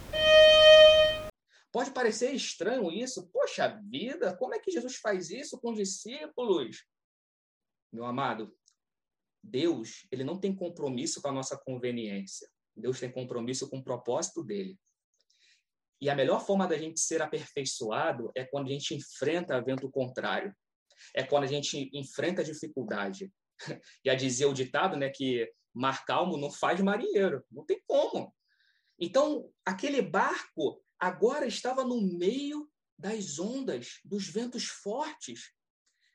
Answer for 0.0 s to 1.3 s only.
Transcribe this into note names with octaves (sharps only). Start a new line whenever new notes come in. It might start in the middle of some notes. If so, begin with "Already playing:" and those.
D#5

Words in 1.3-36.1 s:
Pode parecer estranho isso. Poxa vida, como é que Jesus faz isso com os discípulos? Meu amado, Deus, ele não tem compromisso com a nossa conveniência. Deus tem compromisso com o propósito dele. E a melhor forma da gente ser aperfeiçoado é quando a gente enfrenta vento contrário. É quando a gente enfrenta dificuldade. Já dizia o ditado, né, que mar calmo não faz marinheiro. Não tem como. Então, aquele barco agora estava no meio das ondas, dos ventos fortes.